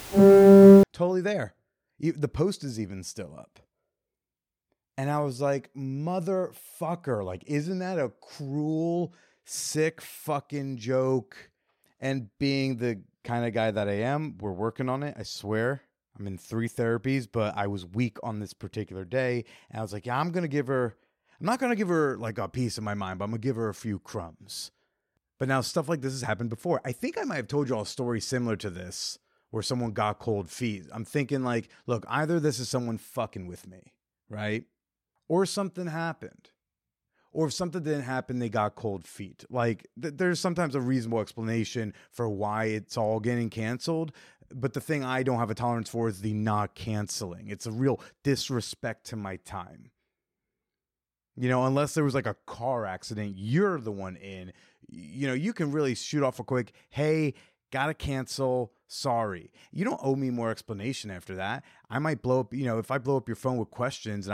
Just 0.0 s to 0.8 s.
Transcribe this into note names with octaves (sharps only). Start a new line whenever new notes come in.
G3